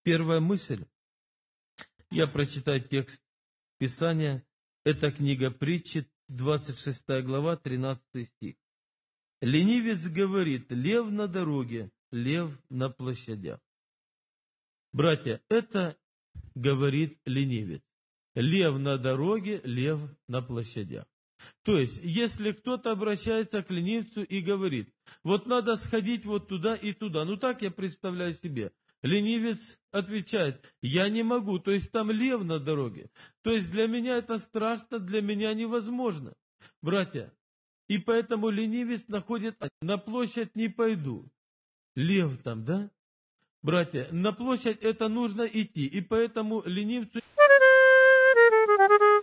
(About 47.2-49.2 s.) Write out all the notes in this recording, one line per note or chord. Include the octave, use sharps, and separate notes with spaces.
D5
C#5
C5
A#4
A4
G#4
G4
G#4
G#4